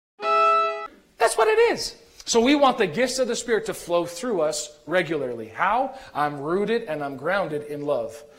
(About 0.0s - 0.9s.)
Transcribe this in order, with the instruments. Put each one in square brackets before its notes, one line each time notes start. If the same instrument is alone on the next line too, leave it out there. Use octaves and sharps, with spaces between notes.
[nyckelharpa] G#4 E5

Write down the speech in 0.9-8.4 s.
that's what it is. So we want the gifts of the Spirit to flow through us regularly. How? I'm rooted and I'm grounded in love.